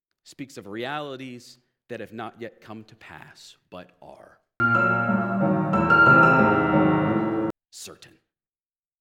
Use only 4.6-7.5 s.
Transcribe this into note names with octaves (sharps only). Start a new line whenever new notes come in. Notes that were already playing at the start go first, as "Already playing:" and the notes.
Already playing: A#2 F6
F#3 E6
G2
D#3 F#3
E2 E6
F6
C3 E3 E6
E6
G#2
D#3 F#3
A2